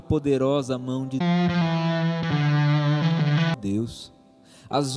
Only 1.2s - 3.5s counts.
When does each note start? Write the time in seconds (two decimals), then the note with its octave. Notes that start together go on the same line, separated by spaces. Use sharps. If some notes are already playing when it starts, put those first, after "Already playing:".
Already playing: F3
1.49 F3
1.61 E3
2.23 E3
2.31 D3
3.02 E3
3.19 D3
3.37 E3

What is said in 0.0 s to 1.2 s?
poderosa mão de